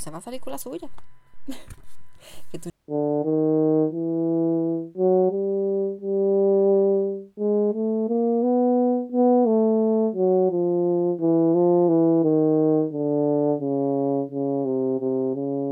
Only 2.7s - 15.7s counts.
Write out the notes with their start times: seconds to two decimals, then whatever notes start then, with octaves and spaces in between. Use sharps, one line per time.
2.90 D3
3.25 D#3
3.93 E3
4.97 F#3
5.32 G3
6.01 G3
7.39 G#3
7.74 A3
8.09 A#3
8.43 B3
9.12 B3
9.47 A3
10.16 F#3
10.51 F3
11.20 E3
11.55 F3
11.89 E3
12.24 D#3
12.93 D3
13.61 C#3
14.31 C#3
14.65 C3
15.00 C3
15.35 C#3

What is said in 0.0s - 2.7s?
se va a salir con la suya. que tu